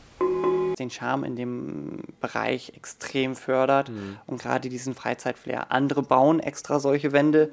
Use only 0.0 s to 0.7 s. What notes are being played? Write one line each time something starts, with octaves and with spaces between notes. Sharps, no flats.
E3 G#3 C#4 F#4 G#4 B4
F#4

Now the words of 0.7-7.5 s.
den Charme in dem Bereich extrem fördert mhm. und gerade diesen Freizeitflair. Andere bauen extra solche Wände.